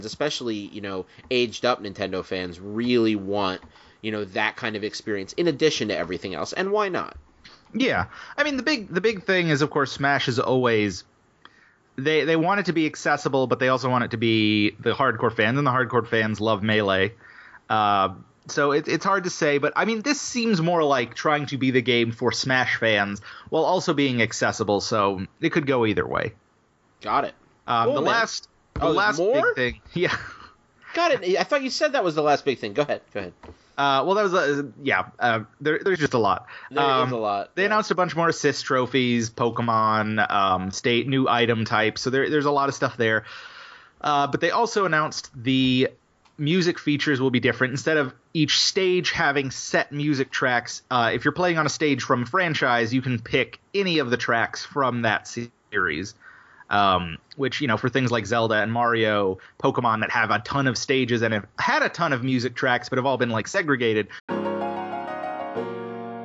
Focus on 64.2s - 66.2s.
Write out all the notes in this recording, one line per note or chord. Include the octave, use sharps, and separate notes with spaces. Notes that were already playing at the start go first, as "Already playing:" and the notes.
G#2 F3 G#3 C#4 A#4 C#5
A#4 C#5
F5 G#5
F#5 A#5
F5 G#5
D#5 F#5
D#5 F#5
C#5 F5
A#2 F#3 A#3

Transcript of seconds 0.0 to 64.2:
especially you know aged up Nintendo fans, really want you know that kind of experience in addition to everything else. And why not? Yeah, I mean the big the big thing is of course Smash is always they they want it to be accessible, but they also want it to be the hardcore fans, and the hardcore fans love melee. Uh, so it, it's hard to say, but I mean, this seems more like trying to be the game for Smash fans while also being accessible. So it could go either way. Got it. Um, cool, the man. last, the oh, last more? big thing, yeah. Got it. I thought you said that was the last big thing. Go ahead. Go ahead. Uh, well, that was uh, yeah. Uh, there, there's just a lot. There um, a lot. They yeah. announced a bunch more assist trophies, Pokemon, um, state new item types. So there, there's a lot of stuff there. Uh, but they also announced the music features will be different. Instead of each stage having set music tracks, uh, if you're playing on a stage from a franchise, you can pick any of the tracks from that series um, which you know for things like Zelda and Mario, Pokemon that have a ton of stages and have had a ton of music tracks, but have all been like segregated.